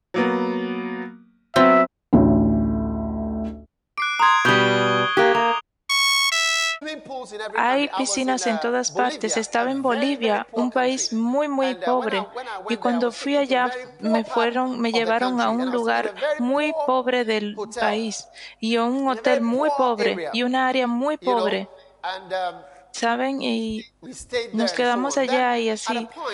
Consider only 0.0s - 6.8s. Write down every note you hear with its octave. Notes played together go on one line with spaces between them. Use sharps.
F#3 A#3 B3
F#3 B3 C4 E5
A1 D2 A2
D6 F#6 C7 D7
A#5 C6 D#6 G#6
B2 G3 C#6 D#6 G6 G7
A#3 G4 F#6
A#3 A#5 F7
C#6
E5